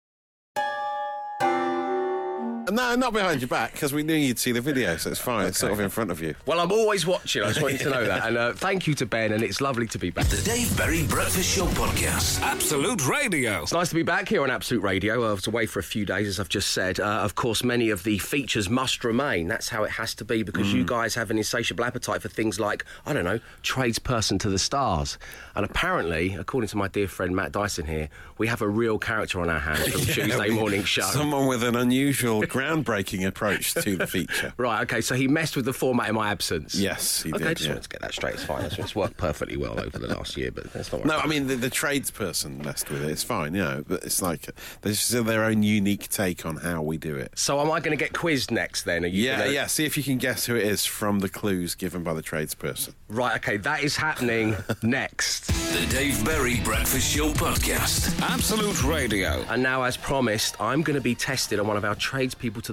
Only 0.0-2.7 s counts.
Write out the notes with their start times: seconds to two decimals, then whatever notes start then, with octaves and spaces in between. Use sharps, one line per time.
0.56 D5 G#5
1.40 E3 C4 D4 F4
1.85 F#4
2.37 A#3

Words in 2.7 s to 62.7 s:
Uh, no, not behind your back, because we knew you'd see the video, so it's fine. It's sort of in front of you. Well, I'm always watching. I just want you to know that. And uh, thank you to Ben, and it's lovely to be back. The Dave Berry Breakfast Show podcast. Absolute Radio. It's nice to be back here on Absolute Radio. I was away for a few days, as I've just said. Uh, of course, many of the features must remain. That's how it has to be because you guys have an insatiable appetite for things like, I don't know, tradesperson to the stars. And apparently, according to my dear friend Matt Dyson here, we have a real character on our hands from Tuesday we- morning show. Someone with an unusual, groundbreaking approach to the feature. Right, okay, so he messed with the format in my absence. Yes, he okay, did, just yeah. wanted to get that straight. It's fine. It's, it's worked perfectly well over the last year, but that's not No, I mean the, the tradesperson messed with it. It's fine, you know, but it's like there's just their own unique take on how we do it. So am I going to get quizzed next then? Are you Yeah, gonna- yeah. See if you can guess who it is from the clues given by the tradesperson. Right, okay, that is happening next. The Dave Berry Breakfast Show podcast. Absolute Radio. And now, as promised, I'm going to be tested on one of our tradespeople to